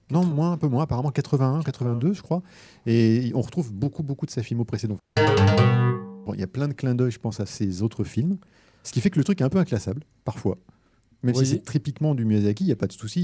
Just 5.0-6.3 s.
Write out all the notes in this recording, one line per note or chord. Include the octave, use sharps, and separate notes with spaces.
D#3
C#3
G2
D#3
B2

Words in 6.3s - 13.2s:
Enfin, il y a plein de clins d'œil, je pense, à ses autres films. Ce qui fait que le truc est un peu inclassable, parfois. Même Oui. si c'est typiquement du Miyazaki, il n'y a pas de souci.